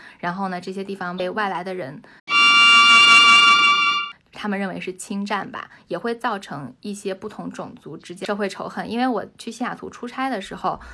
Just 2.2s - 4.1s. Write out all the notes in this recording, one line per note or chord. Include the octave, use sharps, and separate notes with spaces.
D6 F6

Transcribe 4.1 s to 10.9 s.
他们认为是侵占吧，也会造成一些不同种族之间社会仇恨。因为我去西雅图出差的时候，